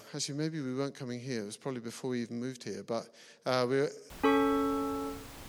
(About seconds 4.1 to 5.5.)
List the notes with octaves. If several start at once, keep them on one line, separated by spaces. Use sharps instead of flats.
C#4 A4 C#6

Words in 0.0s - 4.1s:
Actually, maybe we weren't coming here. It was probably before we even moved here. But uh, we, were,